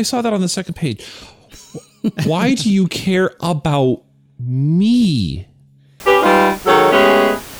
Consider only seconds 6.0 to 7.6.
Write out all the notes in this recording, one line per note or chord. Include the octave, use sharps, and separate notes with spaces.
C#4 G4 B4
G3 G#3 D#4 F4 B4
D#3 F#3 G#3 A4 C#5
G#3 A3 B3 C#4 G4 G#4